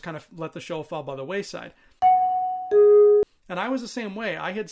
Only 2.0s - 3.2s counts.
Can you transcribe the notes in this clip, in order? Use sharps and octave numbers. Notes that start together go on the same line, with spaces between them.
F#5
G#4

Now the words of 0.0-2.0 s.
kind of let the show fall by the wayside.